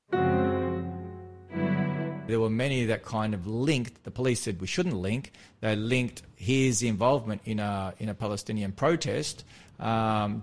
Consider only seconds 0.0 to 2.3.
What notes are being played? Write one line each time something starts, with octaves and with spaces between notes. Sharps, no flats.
F#2 C#3 F3 G#3 C4 F#4
G2 D3 F#3 B3 E4